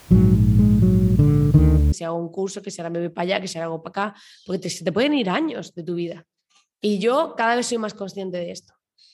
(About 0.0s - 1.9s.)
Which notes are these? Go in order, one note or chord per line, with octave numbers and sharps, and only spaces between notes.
A#1 G#2 F#3
G#3
F#3
D3
D2 D3 D#3